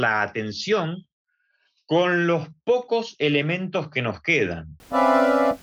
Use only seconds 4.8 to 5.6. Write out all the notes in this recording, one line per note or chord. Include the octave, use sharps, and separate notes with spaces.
C4 C#4 B4 D5 E5 F5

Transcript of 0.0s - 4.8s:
la atención con los pocos elementos que nos quedan.